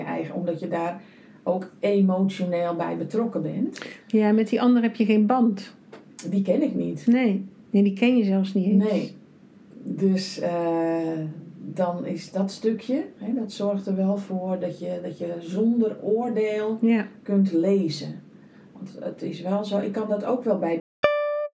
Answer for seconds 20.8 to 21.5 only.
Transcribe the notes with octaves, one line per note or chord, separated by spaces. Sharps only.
D5